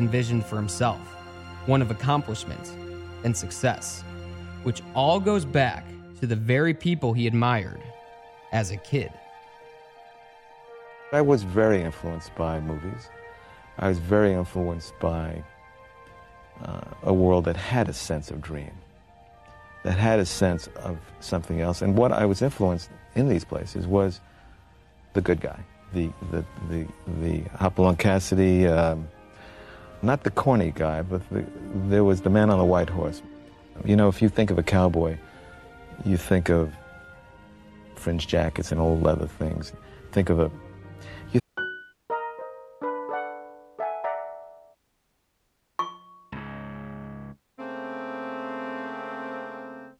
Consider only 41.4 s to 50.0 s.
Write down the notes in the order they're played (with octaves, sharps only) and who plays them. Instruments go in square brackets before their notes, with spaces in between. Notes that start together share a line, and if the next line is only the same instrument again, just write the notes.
[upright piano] F#6
[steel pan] A#4 D#5 A#5
C5 D#5
D4 B4
A4 D5 F#5
A4 E5 F#5 G#5
D5 E5 F#5 A#5
[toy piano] C#6
[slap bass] C#2 G#2
[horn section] C#3 A3 A#3 C4